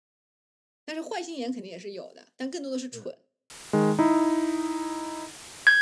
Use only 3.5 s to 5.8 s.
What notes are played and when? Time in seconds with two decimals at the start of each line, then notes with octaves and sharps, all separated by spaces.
3.73 D#3 G#3
3.99 D#4 E4
5.67 G6 G#6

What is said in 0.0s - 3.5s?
但是坏心眼肯定也是有的，但更多的是蠢。